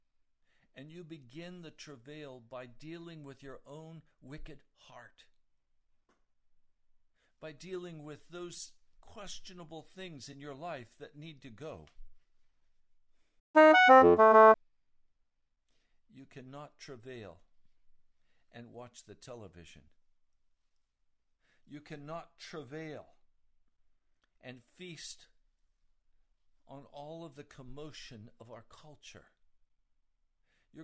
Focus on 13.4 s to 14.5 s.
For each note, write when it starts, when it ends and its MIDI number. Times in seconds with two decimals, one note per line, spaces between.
13.56 13.71 63
13.74 13.88 78
13.89 14.01 60
14.01 14.14 41
14.18 14.33 57
14.33 14.51 57